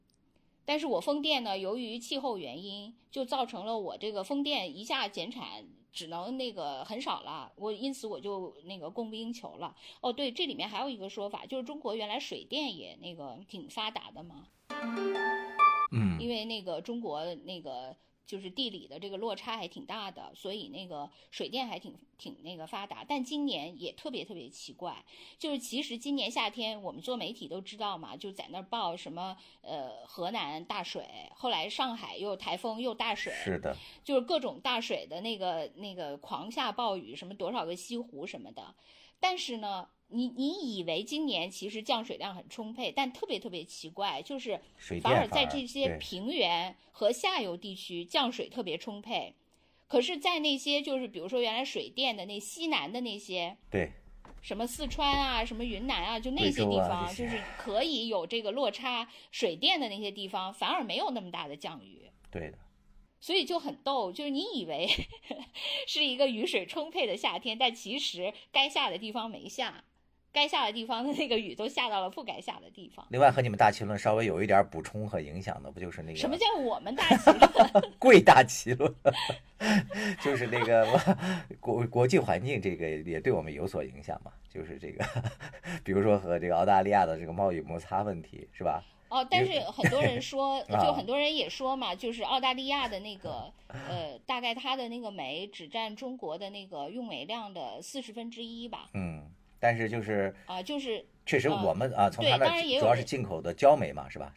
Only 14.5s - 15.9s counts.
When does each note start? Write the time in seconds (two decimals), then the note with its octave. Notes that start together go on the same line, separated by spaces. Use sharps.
14.70 D4
14.82 A#3
14.96 G4
15.15 A5
15.59 D6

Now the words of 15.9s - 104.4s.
嗯。因为那个中国那个。就是地理的这个落差还挺大的，所以那个水电还挺挺那个发达。但今年也特别特别奇怪，就是其实今年夏天我们做媒体都知道嘛，就在那儿报什么呃河南大水，后来上海又台风又大水，是的，就是各种大水的那个那个狂下暴雨，什么多少个西湖什么的。但是呢，你你以为今年其实降水量很充沛，但特别特别奇怪，就是反而在这些平原和下游地区降水特别充沛，可是，在那些就是比如说原来水电的那西南的那些对。什么四川啊、什么云南啊，就那些地方，就是可以有这个落差水电的那些地方，反而没有那么大的降雨。对的，所以就很逗，就是你以为是一个雨水充沛的夏天，但其实该下的地方没下，该下的地方的那个雨都下到了不该下的地方。另外和你们大气论稍微有一点补充和影响的，不就是那个什么叫我们大气论？贵大气论？就是那个国国际环境这个也对我们有所影响嘛，就是这个，比如说和这个澳大利亚的这个贸易摩擦问题，是吧？哦，但是很多人说，啊就很多人也说嘛，就是澳大利亚的那个，呃，大概它的那个煤只占中国的那个用煤量的四十分之一吧，嗯，但是就是啊，就是确实我们啊，从对他那主要是进口的焦煤嘛，是吧？